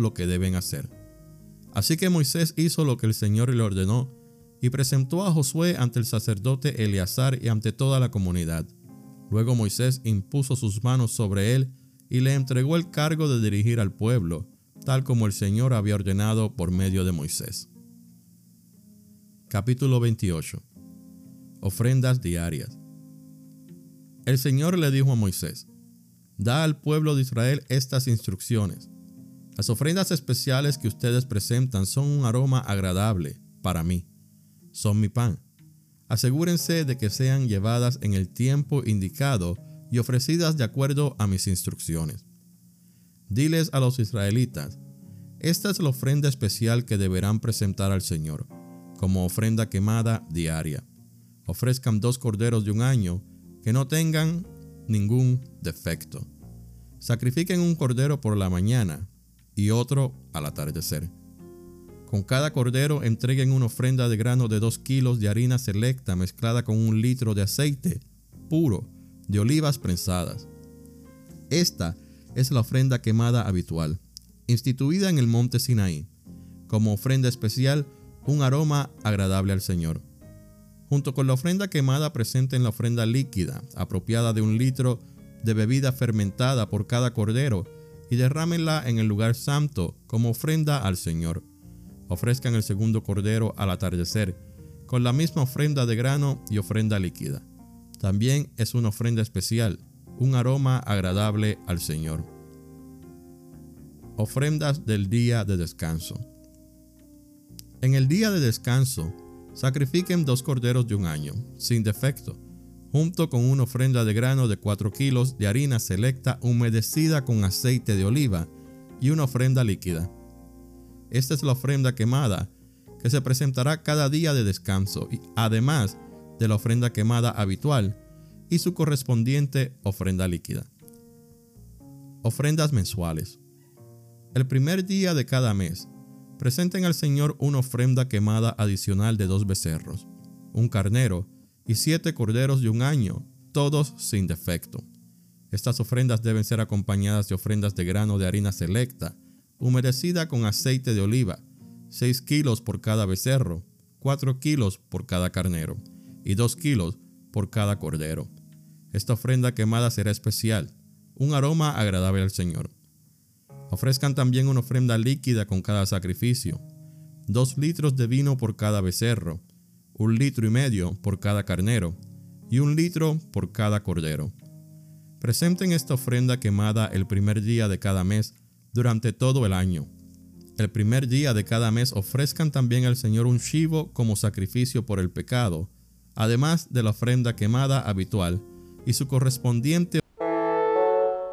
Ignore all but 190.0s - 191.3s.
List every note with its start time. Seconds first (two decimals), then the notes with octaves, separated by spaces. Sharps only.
190.20 E3 A4
190.75 F#3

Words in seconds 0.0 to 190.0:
lo que deben hacer. Así que Moisés hizo lo que el Señor le ordenó y presentó a Josué ante el sacerdote Eleazar y ante toda la comunidad. Luego Moisés impuso sus manos sobre él y le entregó el cargo de dirigir al pueblo, tal como el Señor había ordenado por medio de Moisés. Capítulo 28 Ofrendas diarias El Señor le dijo a Moisés, Da al pueblo de Israel estas instrucciones. Las ofrendas especiales que ustedes presentan son un aroma agradable para mí. Son mi pan asegúrense de que sean llevadas en el tiempo indicado y ofrecidas de acuerdo a mis instrucciones. Diles a los israelitas, esta es la ofrenda especial que deberán presentar al Señor, como ofrenda quemada diaria. Ofrezcan dos corderos de un año que no tengan ningún defecto. Sacrifiquen un cordero por la mañana y otro al atardecer. Con cada cordero entreguen una ofrenda de grano de 2 kilos de harina selecta mezclada con un litro de aceite puro de olivas prensadas. Esta es la ofrenda quemada habitual, instituida en el monte Sinaí, como ofrenda especial, un aroma agradable al Señor. Junto con la ofrenda quemada presenten la ofrenda líquida, apropiada de un litro de bebida fermentada por cada cordero, y derrámenla en el lugar santo como ofrenda al Señor. Ofrezcan el segundo cordero al atardecer, con la misma ofrenda de grano y ofrenda líquida. También es una ofrenda especial, un aroma agradable al Señor. Ofrendas del día de descanso. En el día de descanso, sacrifiquen dos corderos de un año, sin defecto, junto con una ofrenda de grano de 4 kilos de harina selecta humedecida con aceite de oliva y una ofrenda líquida. Esta es la ofrenda quemada que se presentará cada día de descanso, además de la ofrenda quemada habitual y su correspondiente ofrenda líquida. Ofrendas mensuales. El primer día de cada mes, presenten al Señor una ofrenda quemada adicional de dos becerros, un carnero y siete corderos de un año, todos sin defecto. Estas ofrendas deben ser acompañadas de ofrendas de grano de harina selecta, humedecida con aceite de oliva, 6 kilos por cada becerro, 4 kilos por cada carnero y 2 kilos por cada cordero. Esta ofrenda quemada será especial, un aroma agradable al Señor. Ofrezcan también una ofrenda líquida con cada sacrificio, 2 litros de vino por cada becerro, un litro y medio por cada carnero y un litro por cada cordero. Presenten esta ofrenda quemada el primer día de cada mes durante todo el año. El primer día de cada mes ofrezcan también al Señor un chivo como sacrificio por el pecado, además de la ofrenda quemada habitual y su correspondiente